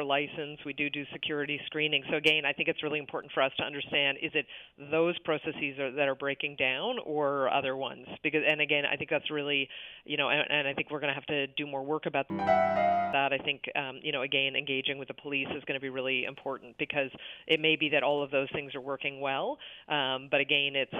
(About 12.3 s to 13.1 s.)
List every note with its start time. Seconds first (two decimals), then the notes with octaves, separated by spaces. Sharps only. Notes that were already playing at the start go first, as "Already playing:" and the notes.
Already playing: G2 E3
12.39 G5
12.47 E5 F#5
12.76 D#5 F5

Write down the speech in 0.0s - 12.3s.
license. We do do security screening. So again, I think it's really important for us to understand: is it those processes are, that are breaking down, or other ones? Because, and again, I think that's really, you know, and, and I think we're going to have to do more work about